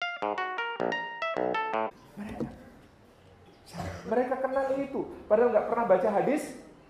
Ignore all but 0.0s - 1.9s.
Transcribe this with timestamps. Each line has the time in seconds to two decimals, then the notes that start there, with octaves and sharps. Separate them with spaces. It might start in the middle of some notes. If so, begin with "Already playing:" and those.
0.02 F5
0.22 G#2
0.38 F#4
0.58 A#4
0.80 A#1
0.92 A#5
1.22 E5
1.37 B1
1.55 A4
1.74 A2